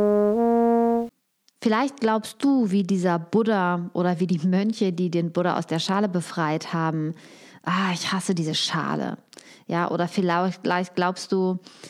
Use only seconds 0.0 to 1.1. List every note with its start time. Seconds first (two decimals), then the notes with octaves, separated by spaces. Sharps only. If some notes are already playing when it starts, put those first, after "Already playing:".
Already playing: G#3
0.35 A#3